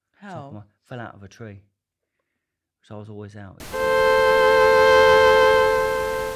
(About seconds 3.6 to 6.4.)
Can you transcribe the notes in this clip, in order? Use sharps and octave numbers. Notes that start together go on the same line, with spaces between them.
A4 C5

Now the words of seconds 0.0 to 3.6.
Top of How? fell out of a tree, so I was always out.